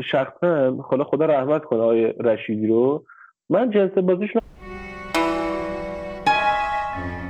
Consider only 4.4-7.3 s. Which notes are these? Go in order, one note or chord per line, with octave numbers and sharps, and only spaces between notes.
F3 G3 F#4
E3 D5 B5
D#5 E5 G#5 C6 C#6 F6
F2 C#4 A6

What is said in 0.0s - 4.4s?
شخصا خدا خدا رحمت کنه آقای رشیدی رو من جنس بازیش رو